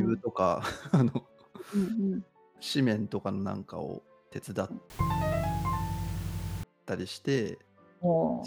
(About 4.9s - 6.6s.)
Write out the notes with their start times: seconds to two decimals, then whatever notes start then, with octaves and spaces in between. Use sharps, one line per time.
4.99 G#1 F#2 C#3 E3 C6
5.10 A5
5.21 D#5
5.32 E5
5.43 G#5
5.65 C6
5.73 A5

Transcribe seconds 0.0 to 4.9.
ェブとか、あのうんうん。紙面とかのなんかを手伝っ